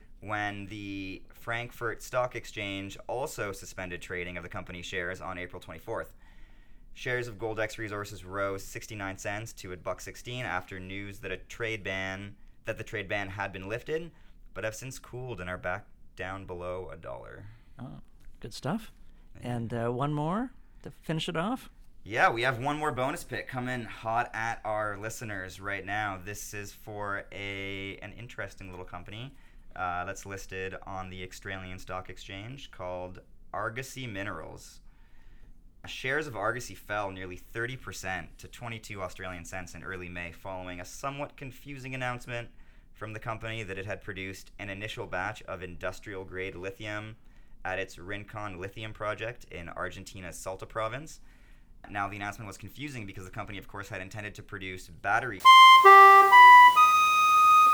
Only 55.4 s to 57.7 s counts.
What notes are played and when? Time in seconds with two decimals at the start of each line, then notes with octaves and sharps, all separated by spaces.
55.45 C6
55.85 G4
56.32 B5
56.76 D#6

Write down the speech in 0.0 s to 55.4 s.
when the Frankfurt Stock Exchange also suspended trading of the company's shares on April 24th. Shares of Goldex Resources rose 69 cents to a buck 16 after news that a trade ban that the trade ban had been lifted, but have since cooled and are back down below a dollar. Oh, good stuff. And uh, one more to finish it off. Yeah, we have one more bonus pick coming hot at our listeners right now. This is for a an interesting little company uh, that's listed on the Australian Stock Exchange called Argosy Minerals. Shares of Argosy fell nearly 30% to 22 Australian cents in early May following a somewhat confusing announcement from the company that it had produced an initial batch of industrial grade lithium at its Rincon lithium project in Argentina's Salta province now, the announcement was confusing because the company, of course, had intended to produce battery